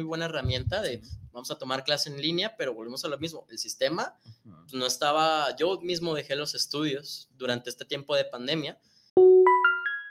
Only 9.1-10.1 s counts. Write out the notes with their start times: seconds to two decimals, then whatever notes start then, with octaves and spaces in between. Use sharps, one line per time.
9.17 F#4
9.47 B5
9.64 F6
9.86 G#6